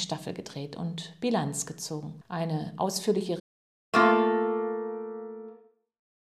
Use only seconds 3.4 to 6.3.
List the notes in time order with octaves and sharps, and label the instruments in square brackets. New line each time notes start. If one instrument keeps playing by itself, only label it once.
[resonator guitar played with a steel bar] A3 A#3 F4